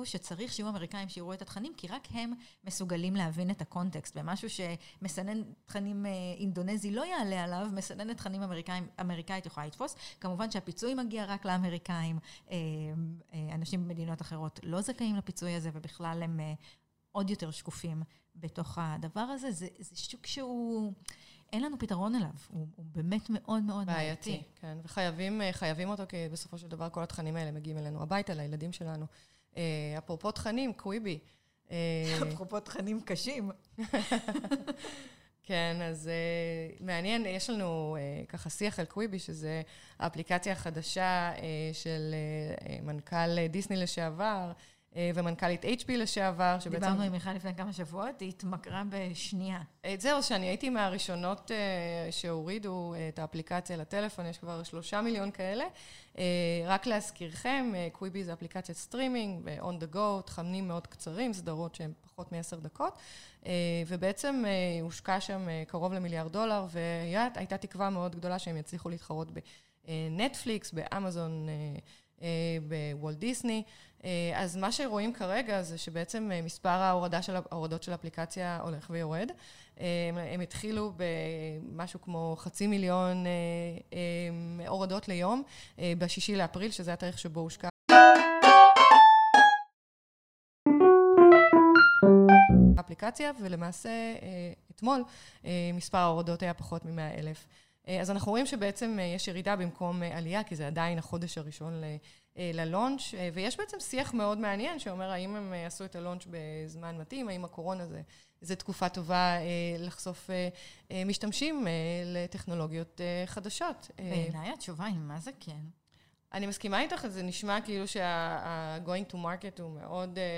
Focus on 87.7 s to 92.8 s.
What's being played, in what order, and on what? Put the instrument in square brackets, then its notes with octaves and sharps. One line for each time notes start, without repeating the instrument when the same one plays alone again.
[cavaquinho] E4 D#5 F#5
E4
G4 C#5 G5
C5 C#5 E5 C6
A5
G#5
[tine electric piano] D4
F#4
F4
E5
E4
F6
G3
G5
B1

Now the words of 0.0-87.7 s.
שצריך שיהיו אמריקאים שיראו את התכנים, כי רק הם מסוגלים להבין את הקונטקסט, ומשהו שמסנן תכנים אינדונזי לא יעלה עליו, מסננת תכנים אמריקאית יכולה לתפוס. כמובן שהפיצוי... הפיצוי מגיע רק לאמריקאים, אה, אה, אנשים במדינות אחרות לא זכאים לפיצוי הזה, ובכלל הם אה, עוד יותר שקופים בתוך הדבר הזה. זה, זה שוק שהוא, אין לנו פתרון אליו, הוא, הוא באמת מאוד מאוד בעייתי. בעייתי, כן, וחייבים אותו, כי בסופו של דבר כל התכנים האלה מגיעים אלינו הביתה, לילדים שלנו. אפרופו תכנים, קוויבי. אפרופו תכנים קשים. כן, אז uh, מעניין, יש לנו uh, ככה שיח על קוויבי, שזה האפליקציה החדשה uh, של uh, מנכ"ל דיסני לשעבר, אה, ומנכ"לית HP לשעבר, שבעצם... דיברנו עם מיכל לפני כמה שבועות, היא התמכרה בשנייה. אה, זהו, שאני הייתי מהראשונות אה, שהורידו את האפליקציה לטלפון, יש כבר שלושה מיליון כאלה. רק להזכירכם, קוויבי זה אפליקציית סטרימינג, ב-on the go, תכנים מאוד קצרים, סדרות שהן פחות מעשר דקות, ובעצם הושקע שם קרוב למיליארד דולר, והייתה תקווה מאוד גדולה שהם יצליחו להתחרות בנטפליקס, באמזון. בוולט דיסני. אה, אז מה שרואים כרגע זה שבעצם אה, מספר ההורדה של, ההורדות של האפליקציה הולך ויורד. אה, הם התחילו במשהו כמו חצי מיליון הורדות ליום, בשישי לאפריל, שזה התאריך שבו הושקעה